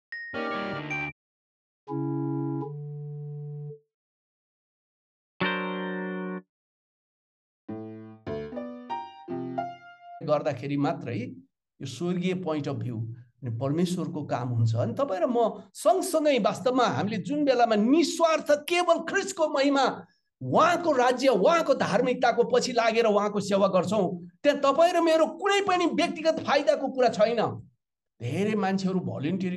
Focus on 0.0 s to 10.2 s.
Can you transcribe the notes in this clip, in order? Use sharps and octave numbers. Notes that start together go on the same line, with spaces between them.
A#6
A#3 C#4 D#4 G4 D5 F6
G3 C#5
D2 D3
G5 D7
C#3 C#4 E4
D3
F#3 D4 A#4 C5
A2
D2
B3 D5
G5 A#5
C3 F3
F5